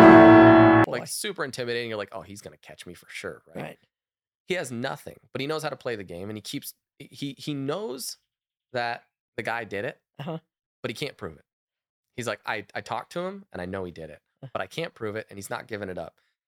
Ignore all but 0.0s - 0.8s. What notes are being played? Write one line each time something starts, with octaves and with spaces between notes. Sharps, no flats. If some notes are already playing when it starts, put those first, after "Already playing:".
Already playing: A#1 A2 F#3 E4 F#4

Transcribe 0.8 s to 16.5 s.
boy. like super intimidating. You're like, oh, he's gonna catch me for sure, right? Right. He has nothing, but he knows how to play the game, and he keeps he he knows that the guy did it, Uh-huh. but he can't prove it. He's like, I I talked to him, and I know he did it, Uh. but I can't prove it, and he's not giving it up.